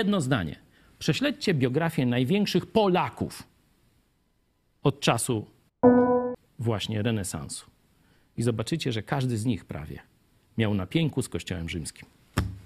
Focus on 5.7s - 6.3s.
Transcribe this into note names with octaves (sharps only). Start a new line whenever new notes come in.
B3